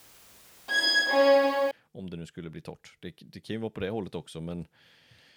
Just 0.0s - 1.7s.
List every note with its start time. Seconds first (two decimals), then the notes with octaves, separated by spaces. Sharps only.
0.71 G#6
1.11 C#4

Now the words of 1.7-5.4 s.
Om det nu skulle bli torrt. Det, det kan ju vara på det hållet också men